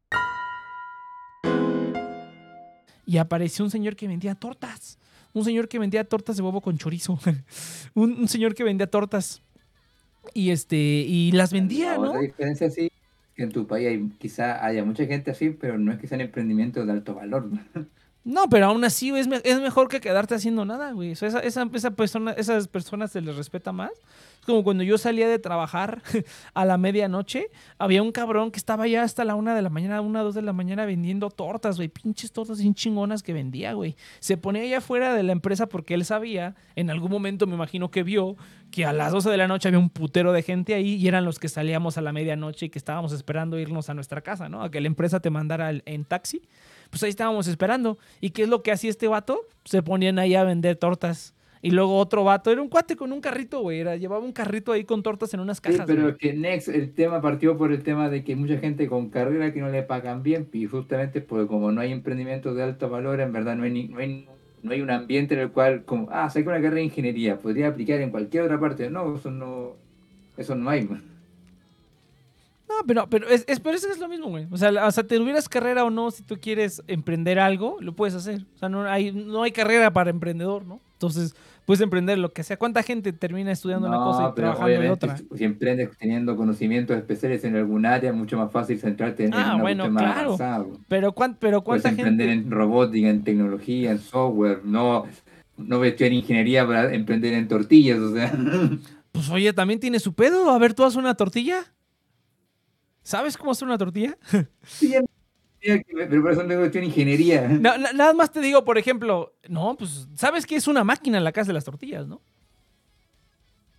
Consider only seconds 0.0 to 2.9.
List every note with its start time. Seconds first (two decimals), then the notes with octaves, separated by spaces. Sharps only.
0.12 B5 F6 A#6
1.44 E3 G#3 B3 C4
1.95 F5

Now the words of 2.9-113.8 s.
Y apareció un señor que vendía tortas. Un señor que vendía tortas de huevo con chorizo. un, un señor que vendía tortas. Y este, y las vendía, No. La diferencia sí que en tu país hay, quizá haya mucha gente así, pero no es que sean emprendimientos de alto valor. ¿no? No, pero aún así es, es mejor que quedarte haciendo nada, güey. O esas personas se les respeta más. Es como cuando yo salía de trabajar a la medianoche, había un cabrón que estaba ya hasta la una de la mañana, una, dos de la mañana vendiendo tortas, güey. Pinches tortas bien chingonas que vendía, güey. Se ponía allá afuera de la empresa porque él sabía, en algún momento me imagino que vio, que a las 12 de la noche había un putero de gente ahí y eran los que salíamos a la medianoche y que estábamos esperando irnos a nuestra casa, ¿no? A que la empresa te mandara en taxi pues ahí estábamos esperando. ¿Y qué es lo que hacía este vato? Se ponían ahí a vender tortas. Y luego otro vato, era un cuate con un carrito, güey. Era, llevaba un carrito ahí con tortas en unas Sí, cajas. pero güey. que Next, el tema partió por el tema de que mucha gente con carrera que no le pagan bien, y justamente porque como no hay emprendimientos de alto valor, en verdad no hay, ni- no hay, no hay un ambiente en el cual, como, ah, saqué una carrera de ingeniería, podría aplicar en cualquier otra parte. No, eso no, eso no hay. No, pero, pero, es, es, pero eso es lo mismo, güey. O sea, o sea, te tuvieras carrera o no, si tú quieres emprender algo, lo puedes hacer. O sea, no hay, no hay carrera para emprendedor, ¿no? Entonces, puedes emprender lo que sea. ¿Cuánta gente termina estudiando una cosa y No, pero trabajando obviamente otra? si- emprendes teniendo conocimientos especiales en algún área, es mucho más fácil centrarte en, en Ah, una bueno, cuestión más claro. avanzada. Pero, cuán- pero Puedes ¿cuánta emprender gente? en robótica, en tecnología, en software, no, no voy a estudiar ingeniería para emprender en tortillas, o sea. Pues oye, también tiene su pedo. A ver, ¿tú haces una tortilla? ¿Sabes cómo hacer una tortilla? Sí, pero por eso tengo que estudiar ingeniería. Na- na- nada más te digo, por ejemplo, no, pues, ¿sabes que es una máquina en la casa de las tortillas, no?